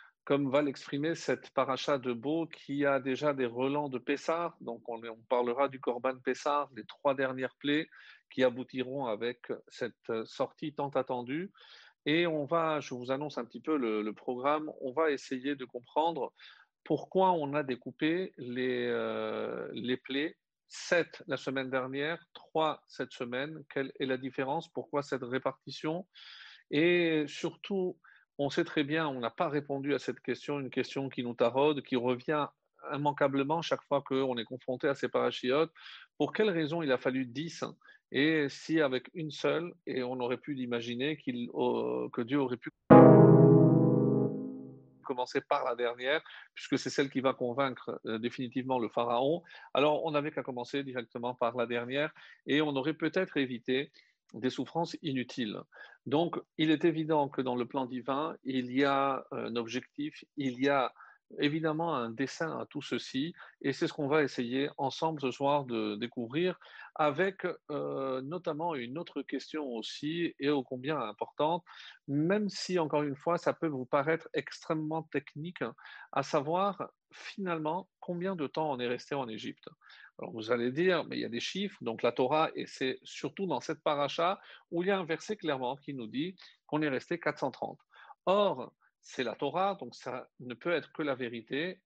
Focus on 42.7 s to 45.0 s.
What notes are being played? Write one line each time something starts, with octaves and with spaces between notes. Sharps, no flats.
C3 D#3 E3 G#3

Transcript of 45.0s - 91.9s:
commencer par la dernière, puisque c'est celle qui va convaincre euh, définitivement le Pharaon, alors on n'avait qu'à commencer directement par la dernière, et on aurait peut-être évité des souffrances inutiles. Donc, il est évident que dans le plan divin, il y a un objectif, il y a évidemment un dessin à tout ceci, et c'est ce qu'on va essayer ensemble ce soir de découvrir, avec euh, notamment une autre question aussi, et ô combien importante, même si, encore une fois, ça peut vous paraître extrêmement technique, à savoir finalement combien de temps on est resté en Égypte. Alors vous allez dire, mais il y a des chiffres, donc la Torah, et c'est surtout dans cette paracha où il y a un verset clairement qui nous dit qu'on est resté 430. Or, c'est la Torah, donc ça ne peut être que la vérité.